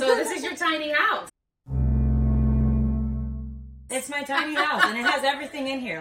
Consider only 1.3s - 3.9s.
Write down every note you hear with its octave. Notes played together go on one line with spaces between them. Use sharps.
C2 A3